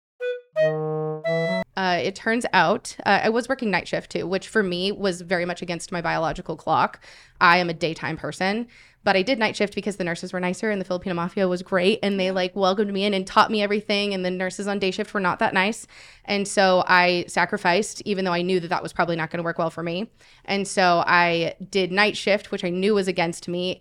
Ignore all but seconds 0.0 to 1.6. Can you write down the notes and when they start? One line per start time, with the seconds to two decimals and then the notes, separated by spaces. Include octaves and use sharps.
0.20 B4
0.55 D#3 D#5
1.24 E3 E5
1.47 F#3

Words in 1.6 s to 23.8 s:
Uh, it turns out uh, I was working night shift too, which for me was very much against my biological clock. I am a daytime person, but I did night shift because the nurses were nicer and the Filipino mafia was great and they like welcomed me in and taught me everything. And the nurses on day shift were not that nice. And so I sacrificed, even though I knew that that was probably not going to work well for me. And so I did night shift, which I knew was against me.